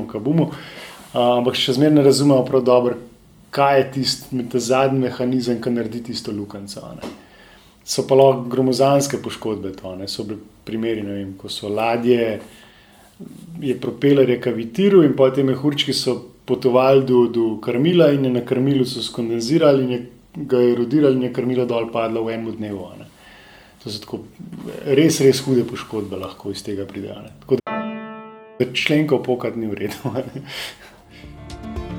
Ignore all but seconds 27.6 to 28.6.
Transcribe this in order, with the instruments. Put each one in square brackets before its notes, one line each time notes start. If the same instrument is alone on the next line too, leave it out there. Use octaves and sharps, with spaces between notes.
[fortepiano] A3